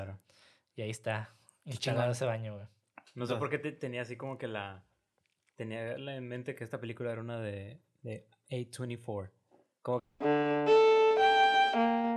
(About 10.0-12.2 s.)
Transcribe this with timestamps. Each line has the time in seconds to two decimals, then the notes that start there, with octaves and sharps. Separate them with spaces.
10.21 D3
10.68 A4
11.20 G5
11.78 A#3